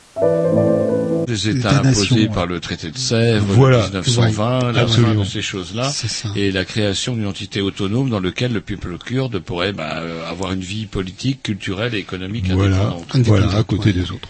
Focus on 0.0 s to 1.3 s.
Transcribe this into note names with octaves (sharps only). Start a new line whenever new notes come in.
E5
E3 B4 D5
C5
A2 D5
C5
E3 C5
B4
E3